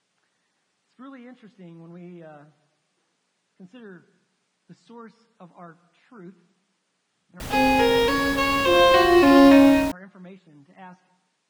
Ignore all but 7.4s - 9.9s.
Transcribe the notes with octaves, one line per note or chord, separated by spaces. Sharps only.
C4 G#4
A#4
C#4 C#5
C#5
F4 C5
F4 F#4
C#4 F4
D#4